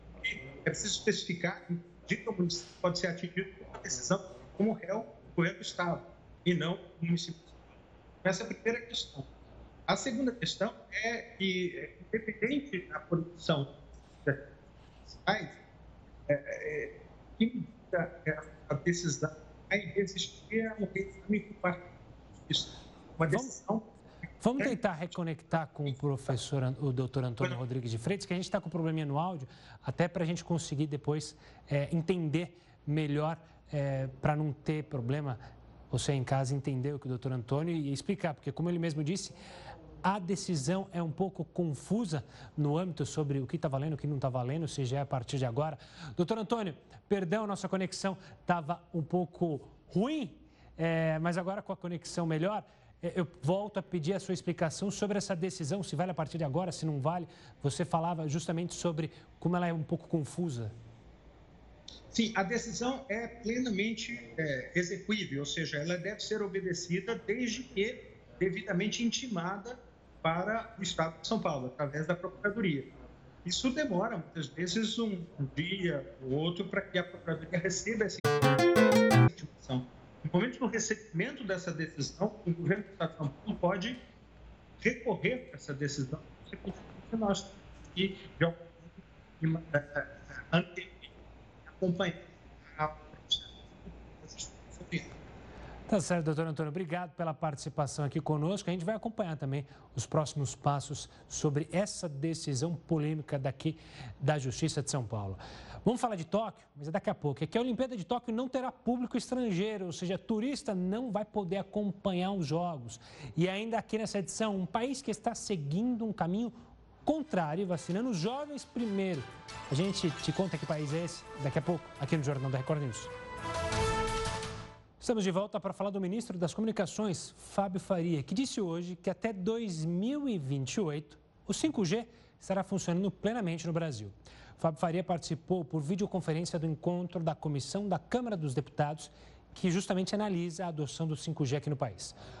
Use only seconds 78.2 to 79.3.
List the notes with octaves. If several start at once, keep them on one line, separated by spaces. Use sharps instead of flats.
D3
C#3 C4
F4
A3 B3 C4
G#4 A#4
B2 E4 G4